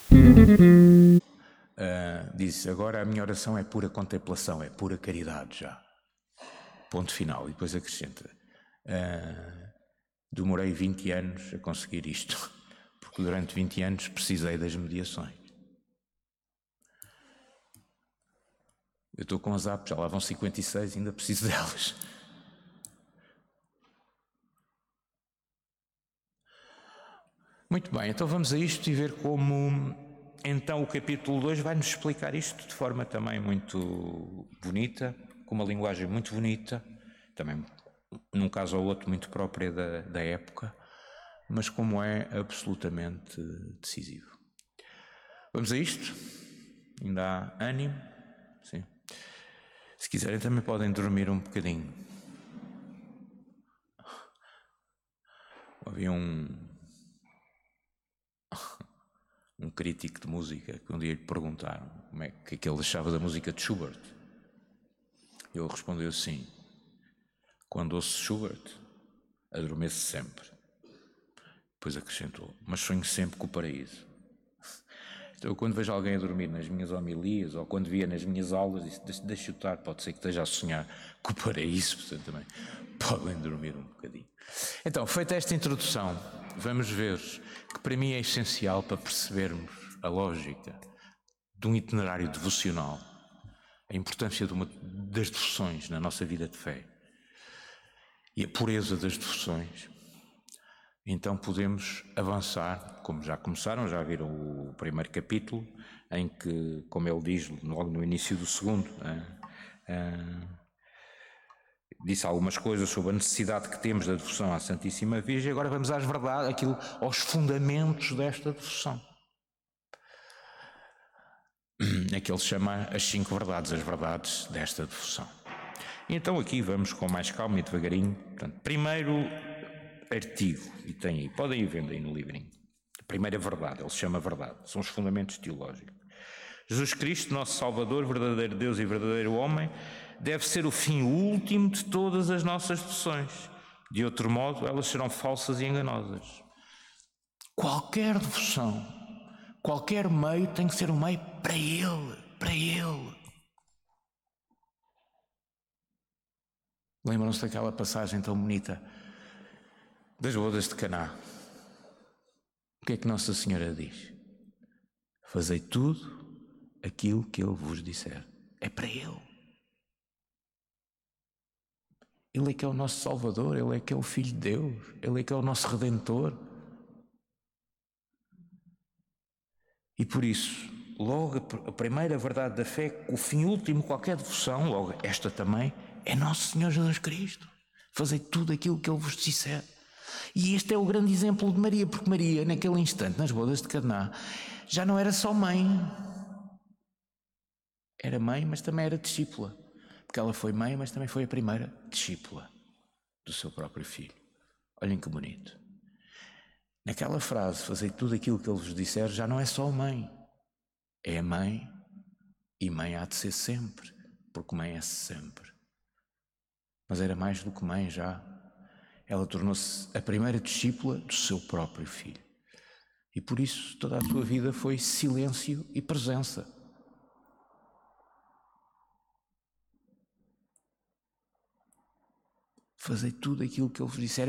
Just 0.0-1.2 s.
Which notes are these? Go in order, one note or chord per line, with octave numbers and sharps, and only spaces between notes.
F1 E2 C3 C4
B3
A3
G#3
F3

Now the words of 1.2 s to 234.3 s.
uh, Diz, agora a minha oração é pura contemplação, é pura caridade já. Ponto final. E depois acrescenta: uh, Demorei 20 anos a conseguir isto, porque durante 20 anos precisei das mediações. Eu estou com as apps, já lá vão 56, ainda preciso delas. Muito bem, então vamos a isto e ver como então o capítulo 2 vai nos explicar isto de forma também muito bonita, com uma linguagem muito bonita, também num caso ou outro muito própria da, da época, mas como é absolutamente decisivo. Vamos a isto? Ainda há ânimo? Sim. Se quiserem, também podem dormir um bocadinho. Havia um, um crítico de música que um dia lhe perguntaram como é que, que ele achava da música de Schubert. Ele respondeu assim: Quando ouço Schubert, adormeço sempre. Depois acrescentou: Mas sonho sempre com o paraíso. Então, quando vejo alguém a dormir nas minhas homilias ou quando via nas minhas aulas, disse, deixa estar, pode ser que esteja a sonhar com o paraíso, portanto também podem dormir um bocadinho. Então, feita esta introdução, vamos ver que para mim é essencial para percebermos a lógica de um itinerário devocional, a importância de uma, das devoções na nossa vida de fé e a pureza das devoções então podemos avançar, como já começaram, já viram o primeiro capítulo, em que, como ele diz logo no início do segundo, disse algumas coisas sobre a necessidade que temos da devoção à Santíssima Virgem, agora vamos às verdades, aquilo, aos fundamentos desta devoção. É que ele chama as cinco verdades, as verdades desta devoção. Então aqui vamos com mais calma e devagarinho. Portanto, primeiro artigo, e tem aí, podem ir vendo aí no livrinho. A primeira verdade, ele se chama verdade, são os fundamentos teológicos. Jesus Cristo, nosso Salvador, verdadeiro Deus e verdadeiro homem, deve ser o fim último de todas as nossas devoções. De outro modo, elas serão falsas e enganosas. Qualquer devoção, qualquer meio tem que ser um meio para Ele, para Ele. Lembram-se daquela passagem tão bonita das bodas de Caná? O que é que Nossa Senhora diz? Fazei tudo aquilo que Ele vos disser. É para Ele. Ele é que é o nosso Salvador, Ele é que é o Filho de Deus, Ele é que é o nosso Redentor. E por isso, logo a primeira verdade da fé, o fim último de qualquer devoção, logo esta também, é Nosso Senhor Jesus Cristo. Fazei tudo aquilo que Ele vos disser. E este é o grande exemplo de Maria, porque Maria, naquele instante, nas bodas de Caná, já não era só mãe. Era mãe, mas também era discípula. Porque ela foi mãe, mas também foi a primeira discípula do seu próprio filho. Olhem que bonito. Naquela frase, fazei tudo aquilo que ele vos disser, já não é só mãe. É mãe e mãe há de ser sempre, porque mãe é sempre. Mas era mais do que mãe já. Ela tornou-se a primeira discípula do seu próprio filho. E por isso toda a sua vida foi silêncio e presença. Fazei tudo aquilo que ele vos disser.